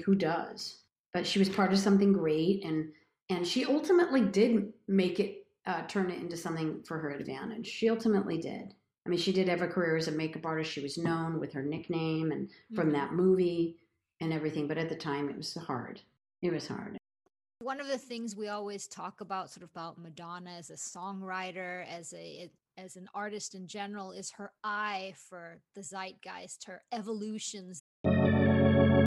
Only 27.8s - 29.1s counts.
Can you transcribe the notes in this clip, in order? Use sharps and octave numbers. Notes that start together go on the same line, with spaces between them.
F#2 C#3 F#3 A3 D#5
D5
C#5
C#5